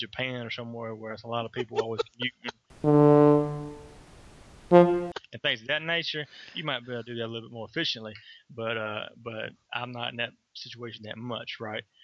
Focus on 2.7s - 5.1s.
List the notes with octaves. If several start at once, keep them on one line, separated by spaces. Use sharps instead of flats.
D3
F3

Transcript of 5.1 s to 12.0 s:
and things of that nature, you might be able to do that a little bit more efficiently. But uh, but I'm not in that situation that much, right?